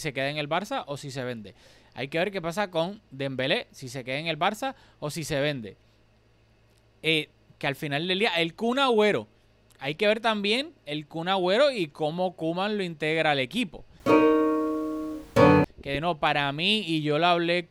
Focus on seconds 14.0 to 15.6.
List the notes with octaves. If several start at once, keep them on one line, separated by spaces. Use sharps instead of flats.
C#4 D#4 A#4
F#2 D3 D#3 B3 C#4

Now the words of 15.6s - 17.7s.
Que no, para mí, y yo lo hablé